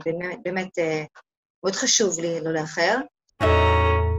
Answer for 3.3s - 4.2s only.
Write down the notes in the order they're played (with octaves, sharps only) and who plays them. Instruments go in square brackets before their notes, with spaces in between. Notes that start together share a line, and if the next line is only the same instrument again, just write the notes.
[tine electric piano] E2 A2 [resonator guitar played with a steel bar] F#3 D#4 E5 [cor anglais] C#4 [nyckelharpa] A4 A#5